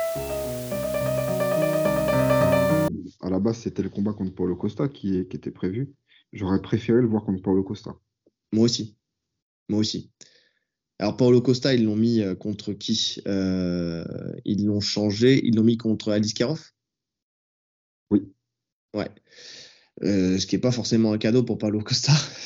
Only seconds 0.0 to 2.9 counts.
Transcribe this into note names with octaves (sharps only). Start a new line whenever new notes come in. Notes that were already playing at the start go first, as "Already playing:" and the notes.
Already playing: E5
C#2
D#5
B2
C2 D5
D#5
D5
C3
D#5
D5
F#3 D#5
D5
D#3 D#5
D5
D#5
C2 D5
D#5
C3 D5
D#5
D5
F#2 D#5
D5
D#3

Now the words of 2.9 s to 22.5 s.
À la base, c'était le combat contre Paulo Costa qui, qui était prévu. J'aurais préféré le voir contre Paulo Costa. Moi aussi. Moi aussi. Alors Paulo Costa, ils l'ont mis euh, contre qui euh, Ils l'ont changé, ils l'ont mis contre Alice Karov Oui. Ouais. Euh, ce qui n'est pas forcément un cadeau pour Paulo Costa,